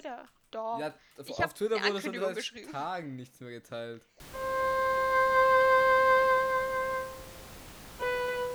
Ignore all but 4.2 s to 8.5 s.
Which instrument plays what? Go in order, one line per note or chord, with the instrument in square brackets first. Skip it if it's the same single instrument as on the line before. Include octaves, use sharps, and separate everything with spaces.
[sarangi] C5
B4